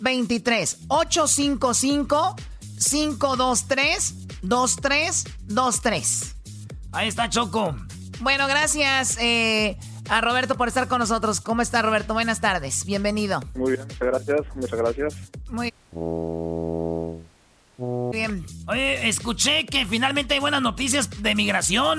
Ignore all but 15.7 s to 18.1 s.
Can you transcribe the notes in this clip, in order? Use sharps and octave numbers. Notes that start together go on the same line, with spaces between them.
E2
B2